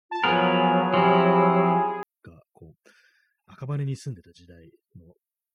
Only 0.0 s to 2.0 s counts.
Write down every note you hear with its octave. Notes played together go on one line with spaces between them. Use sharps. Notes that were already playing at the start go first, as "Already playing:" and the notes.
F4 A5
F3 F#3 B3 G#4 A#4
F3 C4 E4 G4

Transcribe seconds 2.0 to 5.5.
か、こう、赤羽に住んでた時代の